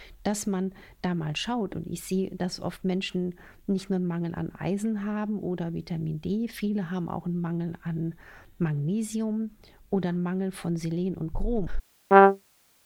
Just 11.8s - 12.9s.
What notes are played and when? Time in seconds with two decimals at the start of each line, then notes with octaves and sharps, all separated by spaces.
12.11 G3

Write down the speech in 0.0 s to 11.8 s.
dass man da mal schaut. Und ich sehe, dass oft Menschen nicht nur einen Mangel an Eisen haben oder Vitamin D, viele haben auch einen Mangel an Magnesium oder ein Mangel von Selen und Chrom.